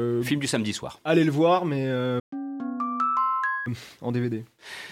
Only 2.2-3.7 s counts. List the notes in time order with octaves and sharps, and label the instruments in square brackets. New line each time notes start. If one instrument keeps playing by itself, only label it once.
[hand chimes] C#4
B3
D6
E6
C6
G#6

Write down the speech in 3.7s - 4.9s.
en DVD.